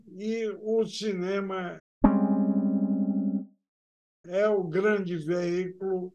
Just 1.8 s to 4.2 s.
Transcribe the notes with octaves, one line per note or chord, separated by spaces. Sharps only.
G3 G#3 C4 C#4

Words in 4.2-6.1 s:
é o grande veículo